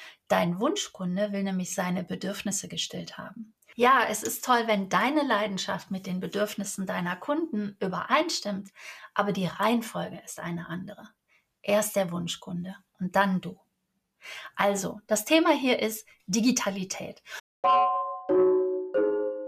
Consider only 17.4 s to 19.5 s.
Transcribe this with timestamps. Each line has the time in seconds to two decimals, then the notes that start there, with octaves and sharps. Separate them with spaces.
17.64 C#5 F#5 C6
18.29 D#4 F#4 C#5
18.94 D#4 G#4 C5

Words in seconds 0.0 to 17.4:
Dein Wunschkunde will nämlich seine Bedürfnisse gestillt haben. Ja, es ist toll, wenn deine Leidenschaft mit den Bedürfnissen deiner Kunden übereinstimmt, aber die Reihenfolge ist eine andere. Erst der Wunschkunde und dann du. Also, das Thema hier ist Digitalität.